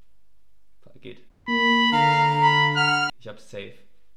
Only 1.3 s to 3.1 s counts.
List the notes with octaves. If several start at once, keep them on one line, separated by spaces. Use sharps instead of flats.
A#3 B5
D3 F5 A#5
B5
F#5 F6